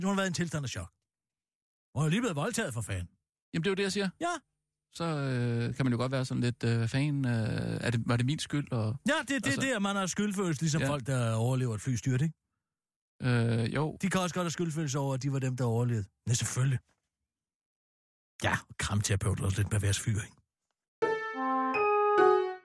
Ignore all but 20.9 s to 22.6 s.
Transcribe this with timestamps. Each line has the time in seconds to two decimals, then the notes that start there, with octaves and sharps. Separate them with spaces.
21.02 A4
21.36 C4
21.74 G#4 D#7
22.18 F#4